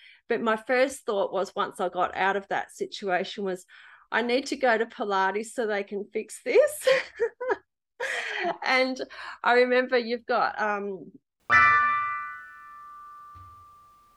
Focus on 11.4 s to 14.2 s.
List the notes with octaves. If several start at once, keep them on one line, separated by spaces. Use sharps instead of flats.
D6 E6 F#6 A6 B6 D7